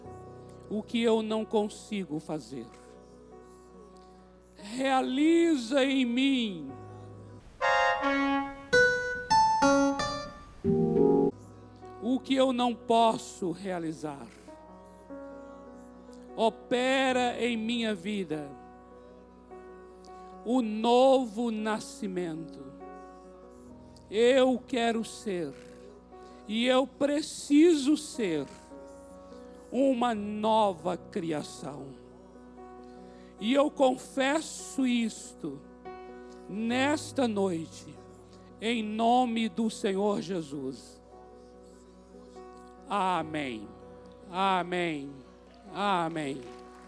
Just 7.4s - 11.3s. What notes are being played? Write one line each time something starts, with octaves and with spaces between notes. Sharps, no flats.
C5 C#5 D#5 F5 G#5 A#5
C#4
B4
A5
C#4
D5
E3 F3 G#3 A#3 G4
C#4 F#4 G#4 A#4